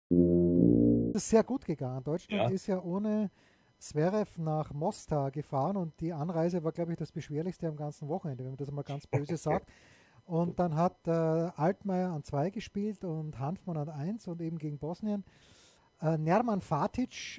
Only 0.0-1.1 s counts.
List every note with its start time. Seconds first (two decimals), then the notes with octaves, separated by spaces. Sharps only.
0.11 F2
0.56 A#1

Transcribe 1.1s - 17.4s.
ist es sehr gut gegangen. Deutschland ja. ist ja ohne Zverev nach Mostar gefahren und die Anreise war, glaube ich, das beschwerlichste am ganzen Wochenende, wenn man das mal ganz böse sagt. Und dann hat äh, Altmaier an zwei gespielt und Hanfmann an eins und eben gegen Bosnien. Äh, Nerman Fatic